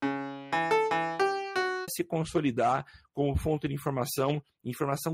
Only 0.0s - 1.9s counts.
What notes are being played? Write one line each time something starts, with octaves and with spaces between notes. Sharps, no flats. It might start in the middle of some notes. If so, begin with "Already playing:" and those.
C#3
E3
A4
E3
G4
F#4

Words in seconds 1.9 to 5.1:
se consolidar como fonte de informação, informação